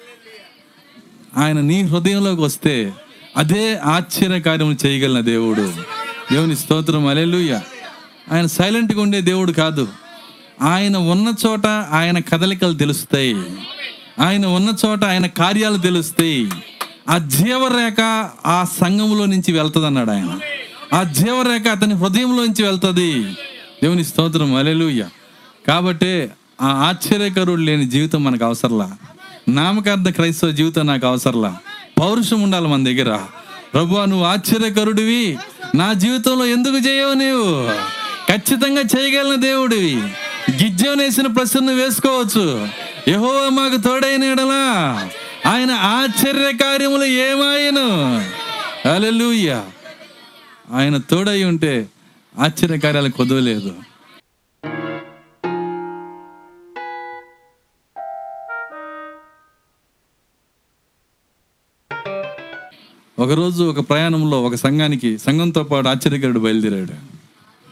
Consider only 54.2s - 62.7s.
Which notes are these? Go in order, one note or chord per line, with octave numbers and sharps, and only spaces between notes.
A#2 D#3 E4 C#5 F5
F3 D#4 G#5
B4 G#5
E5 F5 G5
A#4
D#4 D5
A#4
G3
C5
E4
F#5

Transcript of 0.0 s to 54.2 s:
ఆయన నీ హృదయంలోకి వస్తే అదే ఆశ్చర్య కార్యములు చేయగలిగిన దేవుడు. దేవుని స్తోత్రం అలెలుయ్య ఆయన సైలెంట్గా ఉండే దేవుడు కాదు. ఆయన ఉన్న చోట ఆయన కదలికలు తెలుస్తాయి. ఆయన ఉన్న చోట ఆయన కార్యాలు తెలుస్తాయి. ఆ జీవరేఖ ఆ సంఘంలో నుంచి వెళ్తుంది అన్నాడు ఆయన. ఆ జీవరేఖ అతని హృదయంలో నుంచి వెళ్తుంది. దేవుని స్తోత్రం అలెలుయ్య కాబట్టి ఆ ఆశ్చర్యకరుడు లేని జీవితం మనకు అవసరంలా. నామకార్థ క్రైస్తవ జీవితం నాకు అవసరంలా. పౌరుషం ఉండాలి మన దగ్గర. ప్రభు నువ్వు ఆశ్చర్యకరుడివి. నా జీవితంలో ఎందుకు చేయవు నీవు? ఖచ్చితంగా చేయగలిగిన దేవుడివి. గిజ్జనేసిన ప్రశ్న వేసుకోవచ్చు. యహో మాకు తోడైన ఎడలా. ఆయన ఆశ్చర్య కార్యములు ఏమాయను. అలెలుయ్య ఆయన తోడై ఉంటే ఆశ్చర్య కార్యాలు కుదవలేదు